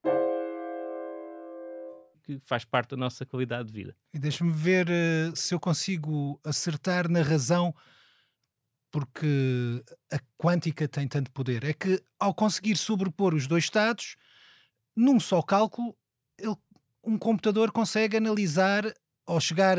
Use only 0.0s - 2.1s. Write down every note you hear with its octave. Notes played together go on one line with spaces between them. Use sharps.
E4 G#4 C5 D5 F5 F#5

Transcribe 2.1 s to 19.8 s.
que, faz parte da nossa qualidade de vida. E deixa-me ver se eu consigo acertar na razão porque a quântica tem tanto poder. É que ao conseguir sobrepor os dois estados, num só cálculo, ele, um computador consegue analisar ou chegar